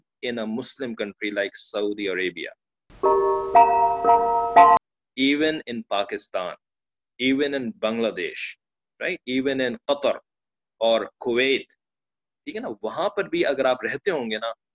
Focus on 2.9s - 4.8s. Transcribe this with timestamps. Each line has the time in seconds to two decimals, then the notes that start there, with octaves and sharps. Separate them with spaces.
3.03 G4 A#4 D#5 A#5
3.54 A#4 F5 A#5
4.05 A#4 F5 A#5
4.56 A#4 F5 A5 C6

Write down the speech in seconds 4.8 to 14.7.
even in Pakistan even in Bangladesh right even ان قطر اور کویت ٹھیک ہے نا؟ وہاں پر بھی اگر آپ رہتے ہوں گے نا